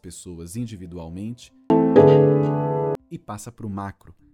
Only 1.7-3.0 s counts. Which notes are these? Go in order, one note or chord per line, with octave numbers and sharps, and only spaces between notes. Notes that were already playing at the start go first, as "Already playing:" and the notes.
Already playing: E3 A3 C4
D3 A3 D4 G#4 B4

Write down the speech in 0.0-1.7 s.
pessoas individualmente,